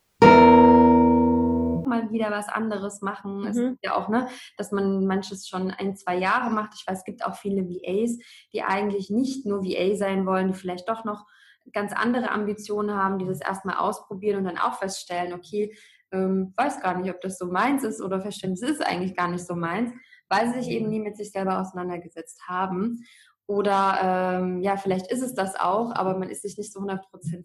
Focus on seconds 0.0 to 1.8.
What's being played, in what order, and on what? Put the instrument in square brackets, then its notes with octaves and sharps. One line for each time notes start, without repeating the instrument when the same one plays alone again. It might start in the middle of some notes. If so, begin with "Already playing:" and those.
[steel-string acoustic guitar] E2 A#4